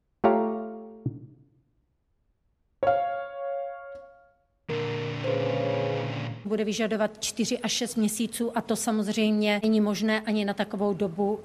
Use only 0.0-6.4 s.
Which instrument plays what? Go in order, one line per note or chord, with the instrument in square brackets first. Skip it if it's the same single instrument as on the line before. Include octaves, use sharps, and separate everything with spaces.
[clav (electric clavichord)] A3 F4 G4 C#5 F5 A#5
[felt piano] C#5 F5
[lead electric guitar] A#2 D3 [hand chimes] A#4
[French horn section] C#3 [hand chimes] B4 C5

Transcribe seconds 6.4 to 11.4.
bude vyžadovat 4 až 6 měsíců a to samozřejmě není možné ani na takovou dobu